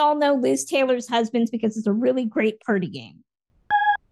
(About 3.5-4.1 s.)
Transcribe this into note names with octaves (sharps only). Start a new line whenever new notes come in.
G#5